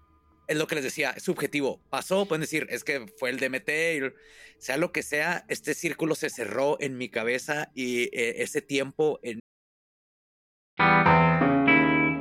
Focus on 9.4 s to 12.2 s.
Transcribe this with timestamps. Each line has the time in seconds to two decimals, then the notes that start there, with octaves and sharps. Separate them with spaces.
10.79 E2 G3 B3
11.06 E2 C4
11.41 C#3
11.67 D#2 E4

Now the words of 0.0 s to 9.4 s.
es lo que les decía, subjetivo. Pasó, pueden decir, es que fue el DMT, sea lo que sea, este círculo se cerró en mi cabeza y eh, ese tiempo